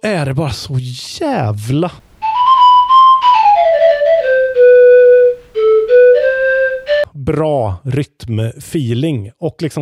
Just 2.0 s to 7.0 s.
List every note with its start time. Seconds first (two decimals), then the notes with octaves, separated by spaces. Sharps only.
2.22 A5
2.34 B5
2.45 C6
2.56 B5
2.88 C6
3.22 B5
3.33 A5
3.44 G#5
3.55 F5
3.64 E5
3.72 D5
3.79 E5
3.88 D5
4.04 E5
4.17 D5
4.22 C5
4.54 B4
5.55 A4
5.88 B4
6.14 D5
6.20 C5
6.87 D5